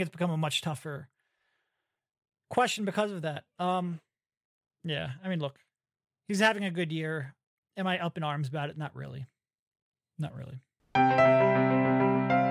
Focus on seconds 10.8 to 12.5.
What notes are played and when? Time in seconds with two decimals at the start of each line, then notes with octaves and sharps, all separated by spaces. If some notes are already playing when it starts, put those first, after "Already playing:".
10.95 C3 G5
11.10 C4
11.18 E5
11.25 C3
11.40 G3
11.55 C3
11.70 C4
11.85 C3
12.00 G3
12.15 C3
12.30 C4 F5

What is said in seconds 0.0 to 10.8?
it's become a much tougher question because of that. Um, yeah, I mean, look, he's having a good year. Am I up in arms about it? Not really. Not really.